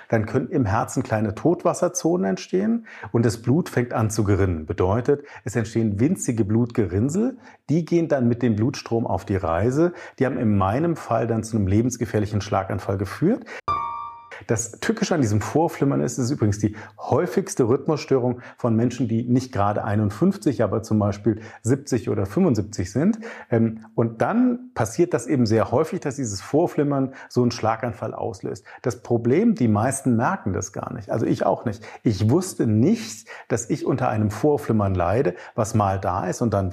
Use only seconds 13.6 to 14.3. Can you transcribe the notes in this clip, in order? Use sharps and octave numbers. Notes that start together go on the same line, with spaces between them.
A#5 C#6 D6